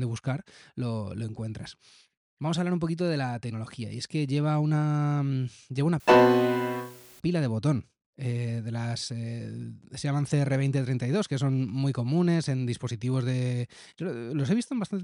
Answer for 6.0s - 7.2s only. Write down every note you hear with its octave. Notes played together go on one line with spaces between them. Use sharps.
B2 C4 F#4 B4 D#5 A5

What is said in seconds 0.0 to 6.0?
de buscar lo, lo encuentras. Vamos a hablar un poquito de la tecnología, y es que lleva una, lleva una